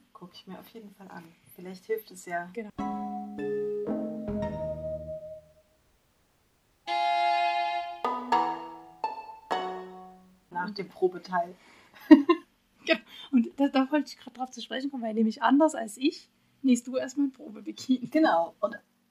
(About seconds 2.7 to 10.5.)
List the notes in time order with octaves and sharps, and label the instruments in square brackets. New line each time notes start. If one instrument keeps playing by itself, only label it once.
[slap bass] G#3 C#4 [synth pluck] C#5 E5 B5 [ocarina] F#5
[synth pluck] D3 A6 E7 [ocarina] G#4
[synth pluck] D#3 A3 C4 [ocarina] D#5
[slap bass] F1 [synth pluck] G#3
[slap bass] D#2 A#2 E3 [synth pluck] A#5
[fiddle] F4 [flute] G#5
[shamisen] B3
E3 F#5 A#5
A5
F#3 F#4